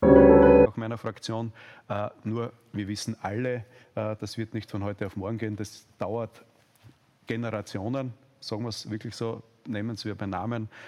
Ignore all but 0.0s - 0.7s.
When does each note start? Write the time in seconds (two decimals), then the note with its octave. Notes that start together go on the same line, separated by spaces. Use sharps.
0.02 D2 C#3 G3 C#5
0.16 B4
0.29 A4
0.42 B4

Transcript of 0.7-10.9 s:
auch meiner Fraktion. Äh, nur wir wissen alle, das wird nicht von heute auf morgen gehen. Das dauert Generationen, sagen wir es wirklich so, nennen Sie wir bei Namen.